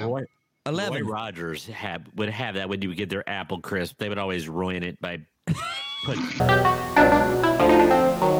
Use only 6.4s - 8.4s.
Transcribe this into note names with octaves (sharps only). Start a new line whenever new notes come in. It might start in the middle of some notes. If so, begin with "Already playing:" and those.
Already playing: E2 B2 F#3
G4
F#4
C#2 B2 F#3 D4
D4
E4
D2 D3 F3
D#4
D4
C4
D#3 F#3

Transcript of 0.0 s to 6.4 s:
Roy, Eleven. Roy Rogers have, would have that when you would get their apple crisp. They would always ruin it by putting